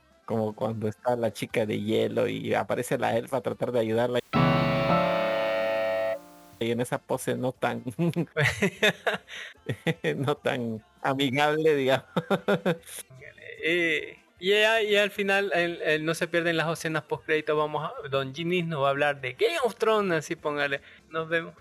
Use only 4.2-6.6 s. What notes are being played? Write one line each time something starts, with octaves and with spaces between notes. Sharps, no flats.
C#2 B2 E3 C#5 E5
F3 D4 E6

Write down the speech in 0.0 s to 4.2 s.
Como cuando está la chica de hielo y aparece la elfa a tratar de ayudarla